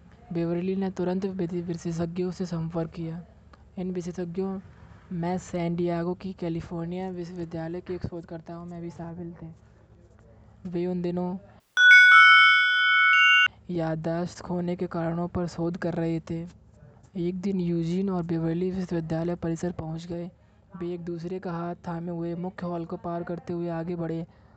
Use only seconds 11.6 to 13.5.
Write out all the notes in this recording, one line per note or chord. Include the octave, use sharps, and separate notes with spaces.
F#6
C#7
E6
F7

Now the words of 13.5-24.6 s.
याददाश्त खोने के कारणों पर शोध कर रहे थे। एक दिन यूजीन और बेवरली विश्वविद्यालय परिसर पहुँच गए। वे एक दूसरे का हाथ थामे हुए मुख्य हॉल को पार करते हुए आगे बढ़े।